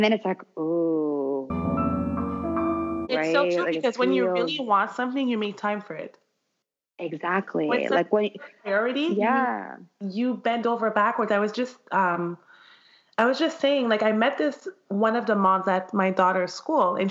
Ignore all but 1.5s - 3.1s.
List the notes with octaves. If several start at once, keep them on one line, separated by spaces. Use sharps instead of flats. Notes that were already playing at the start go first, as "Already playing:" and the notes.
Already playing: E2 F#3 D6
F#1
E6
F#1
A#3 D6
E4
D6
E4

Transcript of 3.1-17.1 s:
right? It's so true like because when you really want something, you make time for it. Exactly. When like when priority, yeah, you, you bend over backwards. I was just, um, I was just saying, like I met this one of the moms at my daughter's school, and